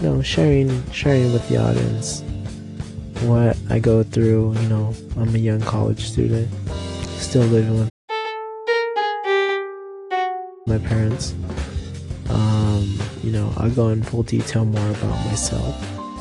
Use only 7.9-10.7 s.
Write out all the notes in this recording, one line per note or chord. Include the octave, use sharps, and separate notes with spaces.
A4
A#4
G#4
G4
F#4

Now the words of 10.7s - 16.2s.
my parents. Um, you know, I'll go in full detail more about myself.